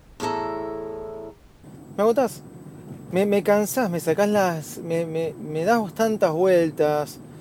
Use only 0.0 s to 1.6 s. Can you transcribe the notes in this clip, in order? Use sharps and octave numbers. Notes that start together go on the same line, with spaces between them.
E2 A2 E4 A4 A#5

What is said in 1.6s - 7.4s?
Me agotás. Me, me cansás, me sacás las. Me, das tantas vueltas,